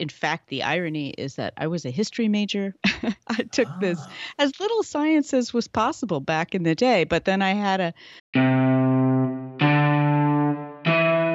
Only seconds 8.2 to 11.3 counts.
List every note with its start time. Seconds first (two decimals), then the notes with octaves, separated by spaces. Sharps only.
8.35 C3
9.62 D3
10.87 E3